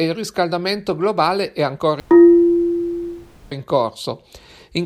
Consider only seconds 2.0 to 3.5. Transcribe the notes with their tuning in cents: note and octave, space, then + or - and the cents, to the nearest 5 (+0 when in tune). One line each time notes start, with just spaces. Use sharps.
F4 -30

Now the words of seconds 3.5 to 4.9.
in corso. In